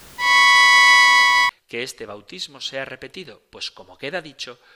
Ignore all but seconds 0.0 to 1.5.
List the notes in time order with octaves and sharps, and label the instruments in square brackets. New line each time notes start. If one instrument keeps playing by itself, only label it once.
[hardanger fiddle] B5 C#6